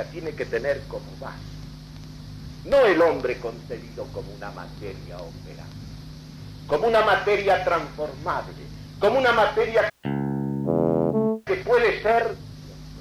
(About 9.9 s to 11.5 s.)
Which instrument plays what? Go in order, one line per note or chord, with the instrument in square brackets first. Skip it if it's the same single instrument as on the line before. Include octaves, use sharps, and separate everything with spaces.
[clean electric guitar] C#2
[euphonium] E2
A3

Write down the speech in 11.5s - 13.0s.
que puede ser un